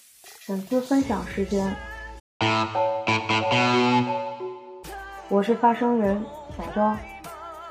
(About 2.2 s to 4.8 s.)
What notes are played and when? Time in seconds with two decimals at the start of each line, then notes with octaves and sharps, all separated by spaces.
2.42 A2 E4
2.75 C#5 F#5 A5
3.08 A2 E4
3.30 A2
3.41 C#5 F#5 A5
3.52 B2
3.74 F#4
4.07 C#5 A5
4.40 F#4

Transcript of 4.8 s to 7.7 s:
我是发声人小昭。